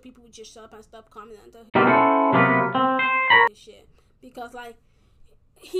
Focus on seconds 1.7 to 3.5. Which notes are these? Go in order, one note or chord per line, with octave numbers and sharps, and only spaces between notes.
B2 G3 A#3 C4 F4 G4
C#4 E4 A4 C5 F#5
C3 F#3 A#3 B3 F4 B4
C4
C5
A#4 C#5 A#5 B5